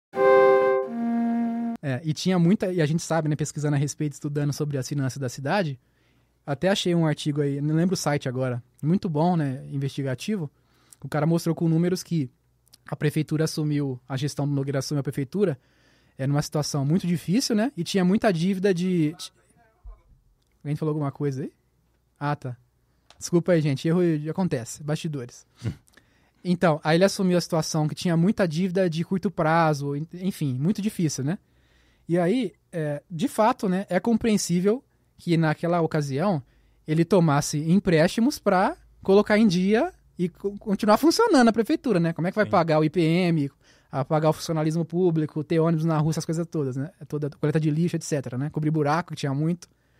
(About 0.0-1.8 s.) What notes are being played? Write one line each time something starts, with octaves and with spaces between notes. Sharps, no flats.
G4 C5
A#3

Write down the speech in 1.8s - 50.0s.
É, e tinha muita, e a gente sabe, né, pesquisando a respeito, estudando sobre as finanças da cidade, até achei um artigo aí, não lembro o site agora, muito bom, né, investigativo. O cara mostrou com números que a prefeitura assumiu, a gestão do Nogueira assumiu a prefeitura, é numa situação muito difícil, né, e tinha muita dívida de... Alguém falou alguma coisa aí? Ah, tá. Desculpa aí, gente, erro acontece, bastidores. Então, aí ele assumiu a situação que tinha muita dívida de curto prazo, en- enfim, muito difícil, né? E aí, é, de fato, né, é compreensível que naquela ocasião ele tomasse empréstimos para colocar em dia e co- continuar funcionando a prefeitura, né? Como é que vai Sim. pagar o IPM, pagar o funcionalismo público, ter ônibus na rua, essas coisas todas, né? Toda a coleta de lixo, etc, né? Cobrir buraco, que tinha muito.